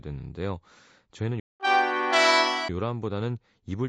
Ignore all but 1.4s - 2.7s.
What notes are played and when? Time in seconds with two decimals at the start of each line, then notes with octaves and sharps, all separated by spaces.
1.62 B3 D4 F#4 G4 G5
2.12 E4 E5